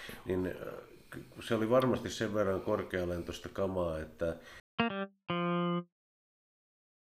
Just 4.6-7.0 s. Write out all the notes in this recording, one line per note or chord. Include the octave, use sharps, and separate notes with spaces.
A#3
G3
F3